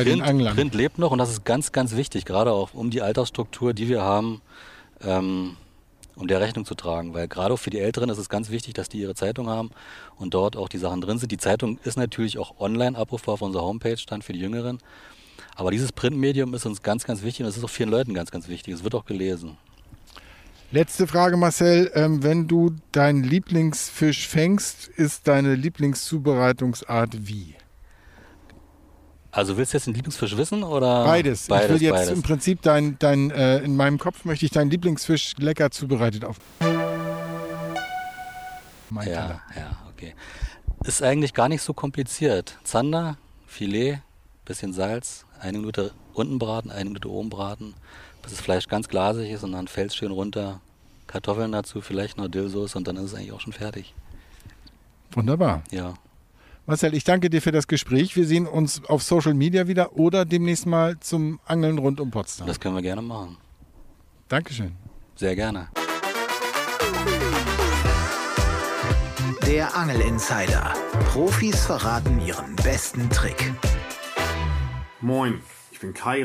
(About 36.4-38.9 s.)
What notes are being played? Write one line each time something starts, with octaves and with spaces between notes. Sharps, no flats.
E3 D5
F#5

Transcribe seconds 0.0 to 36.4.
den Print, Anglern. Print lebt noch und das ist ganz, ganz wichtig, gerade auch um die Altersstruktur, die wir haben, ähm, um der Rechnung zu tragen. Weil gerade auch für die Älteren ist es ganz wichtig, dass die ihre Zeitung haben und dort auch die Sachen drin sind. Die Zeitung ist natürlich auch online abrufbar auf unserer Homepage, dann für die Jüngeren. Aber dieses Printmedium ist uns ganz, ganz wichtig und es ist auch vielen Leuten ganz, ganz wichtig. Es wird auch gelesen. Letzte Frage, Marcel. Ähm, wenn du deinen Lieblingsfisch fängst, ist deine Lieblingszubereitungsart wie? Also willst du jetzt den Lieblingsfisch wissen oder? Beides. Beides, ich will jetzt beides. im Prinzip dein, dein äh, in meinem Kopf möchte ich deinen Lieblingsfisch lecker zubereitet auf